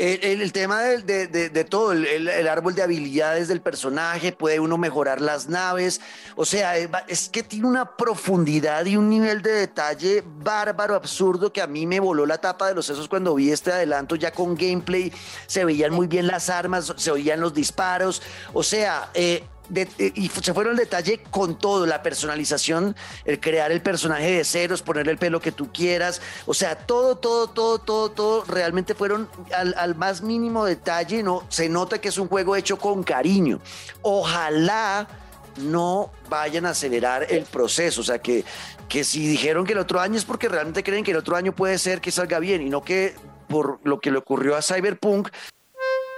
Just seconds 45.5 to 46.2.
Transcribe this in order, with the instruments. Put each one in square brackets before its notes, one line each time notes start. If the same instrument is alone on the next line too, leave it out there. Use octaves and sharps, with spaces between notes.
[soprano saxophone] C5